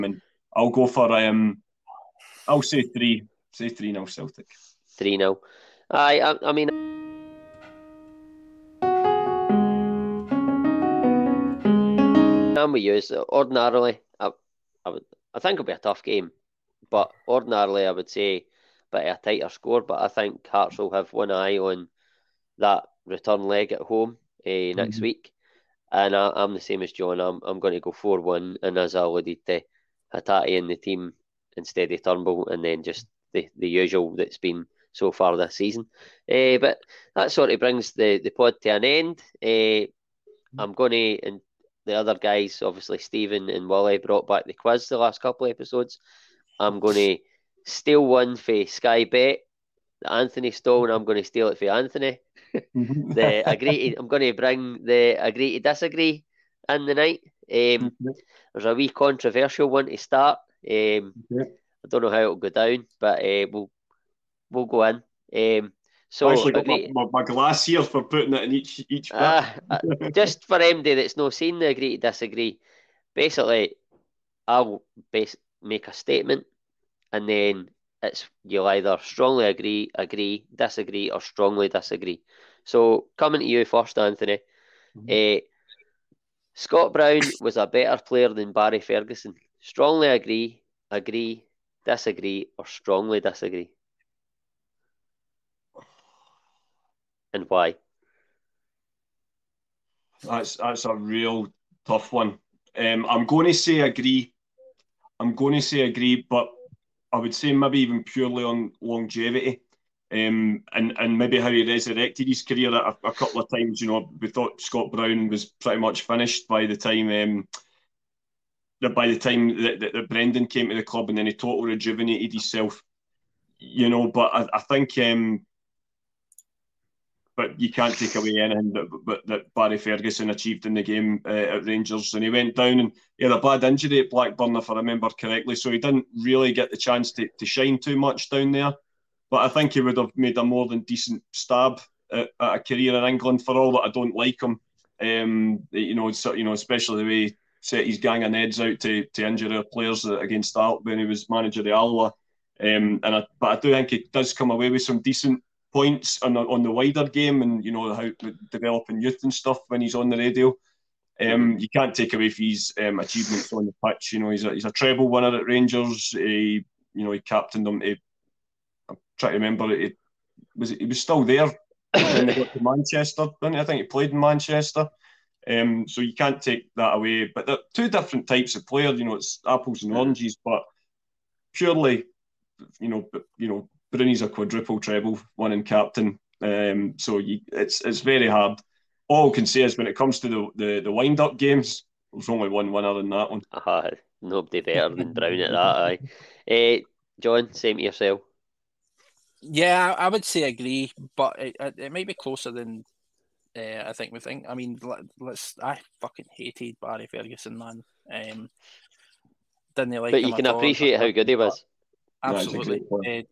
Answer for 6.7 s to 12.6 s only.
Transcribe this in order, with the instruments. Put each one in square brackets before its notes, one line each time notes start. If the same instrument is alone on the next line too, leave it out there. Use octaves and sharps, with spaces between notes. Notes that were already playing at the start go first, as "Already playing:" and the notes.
Already playing: [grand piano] D#4
F#4
G#4
F#4
G#3
C#4
C#4
D#4
F#4
B3
C#4
G#3
C#4
D#4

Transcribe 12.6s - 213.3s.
I'm with you. Ordinarily, I, I would, I think it'll be a tough game, but ordinarily, I would say but a tighter score. But I think Hearts will have one eye on that return leg at home uh, next mm-hmm. week, and I, am the same as John. I'm, I'm going to go four one, and as I alluded to, Hatate in the team instead of Turnbull, and then just the, the usual that's been so far this season. Uh, but that sort of brings the, the pod to an end. Uh, I'm going to, the other guys, obviously Stephen and Wally, brought back the quiz the last couple of episodes. I'm going to steal one for Sky Bet. The Anthony stole, and I'm going to steal it for Anthony. The agree. To, I'm going to bring the agree to disagree in the night. Um. There's a wee controversial one to start. Um, I don't know how it'll go down, but uh, we'll we'll go in. Um, so I actually got my, my, my, glass here for putting it in each each. Uh, just for MD that's no seen the agree to disagree. Basically, I'll base, make a statement, and then it's you'll either strongly agree, agree, disagree, or strongly disagree. So coming to you first, Anthony. Mm-hmm. Uh, Scott Brown was a better player than Barry Ferguson. Strongly agree, agree, disagree, or strongly disagree. And why? That's that's a real tough one. Um, I'm going to say agree. I'm going to say agree, but I would say maybe even purely on longevity. Um, and and maybe how he resurrected his career a, a, couple of times. You know, we thought Scott Brown was pretty much finished by the time um, that by the time that, that, that, Brendan came to the club, and then he totally rejuvenated himself. You know, but I, I think um, but you can't take away anything that, that Barry Ferguson achieved in the game uh, at Rangers. And he went down and he had a bad injury at Blackburn, if I remember correctly. So he didn't really get the chance to, to shine too much down there. But I think he would have made a more than decent stab at, at a career in England. For all that I don't like him, um, you know, so, you know, especially the way he set his gang of Neds out to, to injure our players against Art when he was manager of Alloa. Um, and I, but I do think he does come away with some decent points on the, on the wider game and you know how developing youth and stuff when he's on the radio. Um, you can't take away his um, achievements on the pitch. You know, he's a, he's a treble winner at Rangers. He, you know, he captained them. He, I'm trying to remember. He was he was still there when they got to Manchester. Didn't he? I think he played in Manchester. Um, so you can't take that away. But they're two different types of player. You know, it's apples and oranges. But purely, you know, you know, Broony's a quadruple treble winning captain. Um, so you, it's it's very hard. All I can say is when it comes to the, the, the wind up games, there's only one winner in that one. Uh, nobody better than Brown at that. Aye. Uh, John, same to yourself. Yeah, I would say agree, but it, it might be closer than uh, I think we think. I mean, let's. I fucking hated Barry Ferguson, man. Um, didn't like. But you can appreciate how good he was. Absolutely, uh,